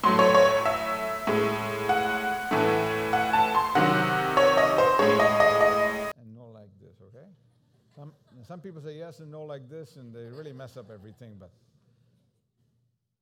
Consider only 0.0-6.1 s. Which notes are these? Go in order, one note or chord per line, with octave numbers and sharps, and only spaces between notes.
A2 F#3 A3 C6
C#5
C#5
E5
A2 G#3
F#5
A2 E3 A3
F#5
A5
C6
C3 D#3 F#3 F#5
C#5
D#5
C5
A2 G#3 C#5
D#5
D#5
D#5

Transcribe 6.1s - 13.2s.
and no like this, okay? Some, some people say yes and no like this, and they really mess up everything, but.